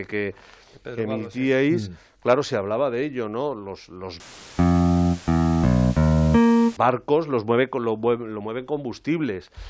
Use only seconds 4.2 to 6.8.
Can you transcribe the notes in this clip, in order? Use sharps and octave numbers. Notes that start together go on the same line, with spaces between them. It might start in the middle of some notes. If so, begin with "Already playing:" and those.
F2
E2
B1
D#2
A#3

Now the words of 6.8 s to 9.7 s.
barcos los mueve, lo, lo mueven combustibles.